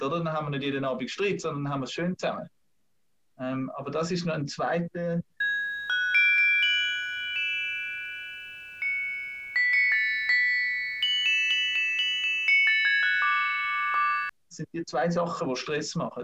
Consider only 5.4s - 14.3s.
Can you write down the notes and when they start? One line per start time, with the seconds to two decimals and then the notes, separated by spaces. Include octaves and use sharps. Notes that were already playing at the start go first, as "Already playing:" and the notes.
Already playing: G#6
5.90 F#6
6.15 D7
6.38 D7
6.63 F#7
7.36 E7
8.82 C#7
9.56 B6
9.73 C#7
9.92 A6
10.29 B6
11.03 F#7
11.26 E7
11.51 F#7
11.75 E7
11.99 F#7
12.24 E7
12.48 C#7
12.67 A6
12.85 G#6
13.03 F#6
13.22 D6
13.94 D6